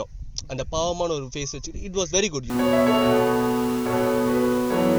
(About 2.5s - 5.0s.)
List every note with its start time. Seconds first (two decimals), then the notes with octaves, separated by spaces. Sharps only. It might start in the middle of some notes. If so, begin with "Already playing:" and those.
Already playing: B2 B3
2.59 C#5
2.73 E5
2.87 A4 C#5
3.02 B2 B3
3.85 B2 B3 A4 C#5
4.28 F#4 B4
4.70 F#2 E3 B3 A4 C#5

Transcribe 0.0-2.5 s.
job அந்த பாவமான ஒரு ஃபேஸ் வச்சு it was very good